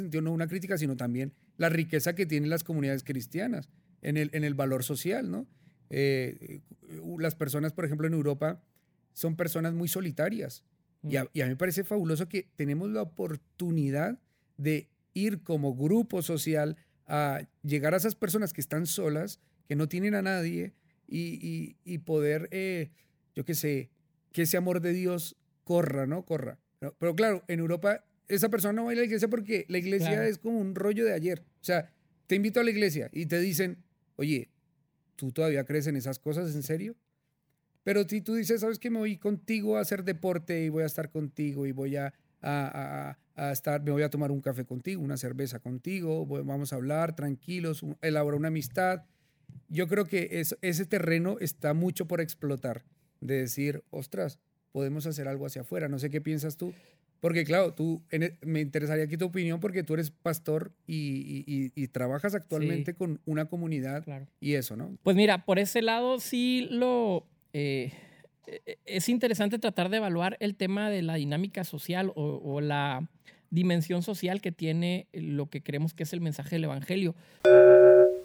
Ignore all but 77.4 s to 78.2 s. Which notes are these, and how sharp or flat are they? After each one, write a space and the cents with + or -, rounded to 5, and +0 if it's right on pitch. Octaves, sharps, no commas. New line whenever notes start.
F#4 +0 C5 +45 D#5 -45